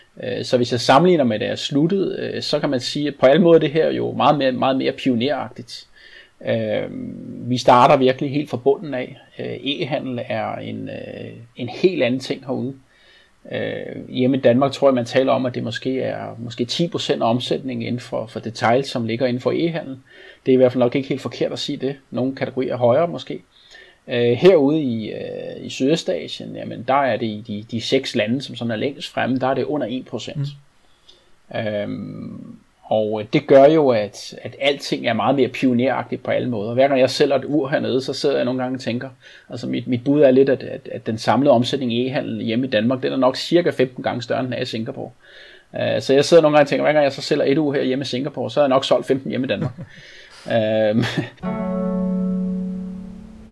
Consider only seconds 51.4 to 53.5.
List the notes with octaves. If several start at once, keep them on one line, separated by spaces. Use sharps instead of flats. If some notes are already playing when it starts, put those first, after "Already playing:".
F#3 A3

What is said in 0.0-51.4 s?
Øh, så hvis jeg sammenligner med, da jeg sluttede, øh, så kan man sige, at på alle måder det her er jo meget mere, meget mere pioneragtigt. Øh, vi starter virkelig helt fra bunden af. E-handel er en, en helt anden ting herude. Hjemme i Danmark tror jeg, man taler om, at det måske er måske 10% af omsætningen inden for, for detail, som ligger inden for e-handel. Det er i hvert fald nok ikke helt forkert at sige det. Nogle kategorier er højere måske. Øh, herude i, øh, i Sydøstasien, jamen der er det i de, de seks lande, som sådan er længst fremme, der er det under 1%. Mm. Øhm, og øh, det gør jo, at, at alting er meget mere pioneragtigt på alle måder. Hver gang jeg sælger et ur hernede, så sidder jeg nogle gange og tænker, altså mit, mit bud er lidt, at, at, at den samlede omsætning i e-handel hjemme i Danmark, den er nok cirka 15 gange større, end den er i Singapore. Uh, så jeg sidder nogle gange og tænker, hver gang jeg så sælger et ur her hjemme i Singapore, så er jeg nok solgt 15 hjemme i Danmark. Øhm,